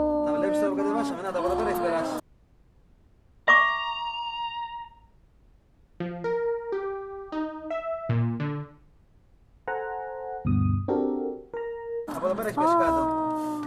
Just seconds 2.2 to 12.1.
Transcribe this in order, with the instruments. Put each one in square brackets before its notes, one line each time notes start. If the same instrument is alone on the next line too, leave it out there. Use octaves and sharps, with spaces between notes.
[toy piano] E5 C#6 D6 [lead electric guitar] A#5
[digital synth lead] F3
A#4
G4
D#4
E5
A#2
D3
[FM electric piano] A4 C5 F#5 G#5 A#5
D2 G2 B2 D#6
C4 D4 F#4 G4 A4 A#4
A#4 A#5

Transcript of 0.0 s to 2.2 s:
Τα βλέπεις εδώ που κατεβάσαμε. Να, τα από εδώ πέρα έχει περάσει.